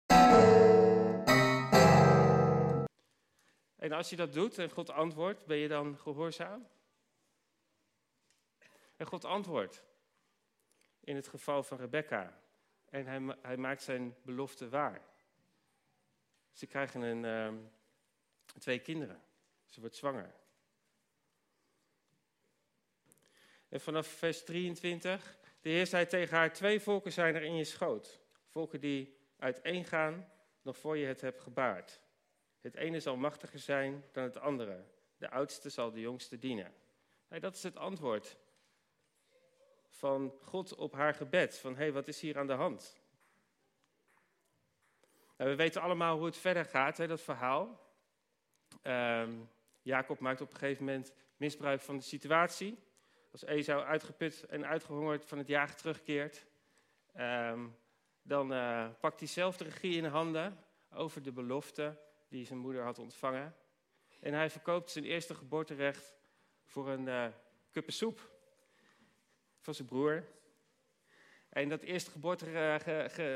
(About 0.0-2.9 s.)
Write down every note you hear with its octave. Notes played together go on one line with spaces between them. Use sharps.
F3 B3 C#4 E4
F#2 A2
C3 D#5 B5 C#6
C#2 F#2 E3 G4 C5 G5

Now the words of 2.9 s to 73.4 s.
En als je dat doet en God antwoordt, ben je dan gehoorzaam? En God antwoordt. In het geval van Rebecca. En hij, hij maakt zijn belofte waar. Ze krijgen een, uh, twee kinderen. Ze wordt zwanger. En vanaf vers 23. De Heer zei tegen haar: Twee volken zijn er in je schoot. Volken die uiteengaan nog voor je het hebt gebaard. Het ene zal machtiger zijn dan het andere. De oudste zal de jongste dienen. Dat is het antwoord van God op haar gebed. Van hé, hey, wat is hier aan de hand? Nou, we weten allemaal hoe het verder gaat, hè, dat verhaal. Uh, Jacob maakt op een gegeven moment misbruik van de situatie. Als Esau uitgeput en uitgehongerd van het jagen terugkeert, um, dan uh, pakt hij zelf de regie in handen over de belofte die zijn moeder had ontvangen. En hij verkoopt zijn eerste geboorterecht voor een uh, kuppen soep van zijn broer. En dat eerste, geboorterecht,